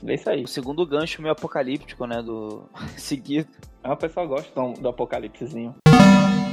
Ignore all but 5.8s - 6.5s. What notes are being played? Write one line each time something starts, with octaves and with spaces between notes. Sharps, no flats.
D#3
B3
G3